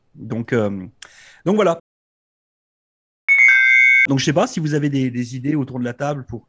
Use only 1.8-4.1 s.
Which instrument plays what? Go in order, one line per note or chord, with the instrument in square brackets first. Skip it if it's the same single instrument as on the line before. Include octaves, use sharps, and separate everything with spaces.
[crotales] C#7
C7
G6